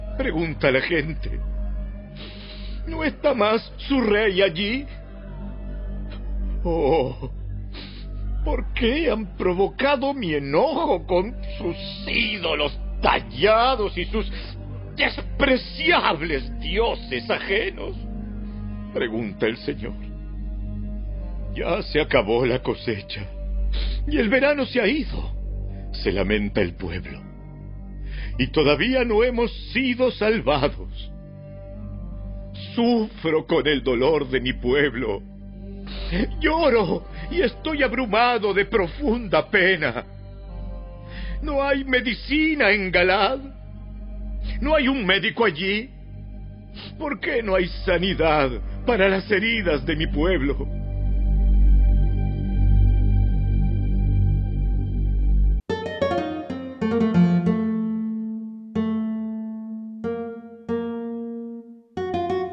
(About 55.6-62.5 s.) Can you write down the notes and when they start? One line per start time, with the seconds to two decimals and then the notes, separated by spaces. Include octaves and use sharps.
55.69 A4
55.86 D#5
56.02 C#5
56.11 F4
56.18 D#4
56.50 C4
56.81 A3
56.91 A#3
57.00 A3
57.14 F3
57.46 A3
58.75 A3
60.04 A#3
60.69 A#3
61.97 F#4
62.14 F4
62.30 F#4